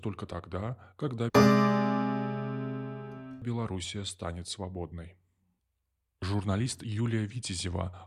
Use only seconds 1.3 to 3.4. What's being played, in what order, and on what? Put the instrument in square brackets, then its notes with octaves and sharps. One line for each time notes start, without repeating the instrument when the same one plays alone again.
[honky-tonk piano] C3 D5 D6 [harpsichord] G#3